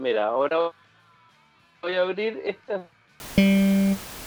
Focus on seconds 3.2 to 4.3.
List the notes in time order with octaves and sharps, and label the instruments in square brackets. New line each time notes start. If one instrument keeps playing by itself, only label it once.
[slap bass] G3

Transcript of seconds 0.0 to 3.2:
Mira, ahora voy a abrir esta.